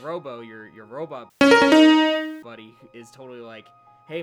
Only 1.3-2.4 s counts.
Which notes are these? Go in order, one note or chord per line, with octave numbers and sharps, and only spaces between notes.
C#4
A#4
C#4
D#4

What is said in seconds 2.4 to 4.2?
buddy, is totally like, hey